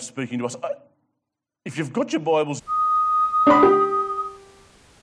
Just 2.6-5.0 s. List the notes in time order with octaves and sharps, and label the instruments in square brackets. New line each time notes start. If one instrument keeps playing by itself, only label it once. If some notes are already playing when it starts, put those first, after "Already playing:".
[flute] D#6
[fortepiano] D4 B5
G4